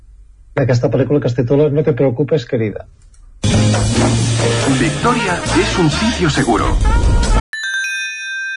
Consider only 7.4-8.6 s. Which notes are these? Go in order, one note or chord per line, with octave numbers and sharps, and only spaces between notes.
A6
G6
G6
D#7